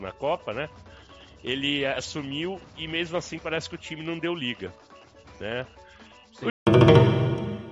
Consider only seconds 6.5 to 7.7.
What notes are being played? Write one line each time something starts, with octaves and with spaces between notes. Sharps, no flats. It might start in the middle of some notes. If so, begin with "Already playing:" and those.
A2
B2
A2
D#3
C3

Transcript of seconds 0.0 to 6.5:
na Copa, né? Ele assumiu e mesmo assim parece que o time não deu liga, né? Sim.